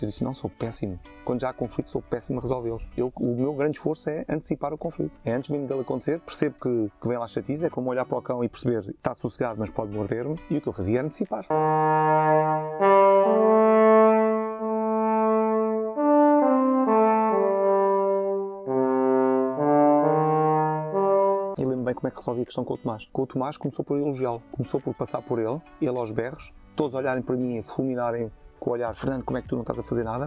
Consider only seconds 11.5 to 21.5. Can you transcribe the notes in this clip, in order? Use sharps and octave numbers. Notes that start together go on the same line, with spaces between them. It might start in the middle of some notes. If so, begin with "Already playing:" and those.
Already playing: D#3
G3
A3
A3
D4
C4
A3
G3
C3
D3
D#3
G3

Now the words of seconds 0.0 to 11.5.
Eu disse: Não, sou péssimo. Quando já há conflito, sou péssimo a resolvê-los. O meu grande esforço é antecipar o conflito. É antes mesmo dele acontecer, percebo que, que vem lá chatice, é como olhar para o cão e perceber está sossegado, mas pode morder-me. E o que eu fazia era antecipar.